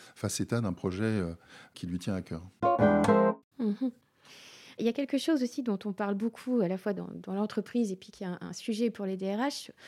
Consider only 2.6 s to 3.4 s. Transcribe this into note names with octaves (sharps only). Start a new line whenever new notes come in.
F4 C#5
E2 G3 G#3 D4 E5 G5
F3 G#3 C4 A#4 C5 E5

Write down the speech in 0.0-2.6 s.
fasse état d'un projet euh, qui lui tient à cœur.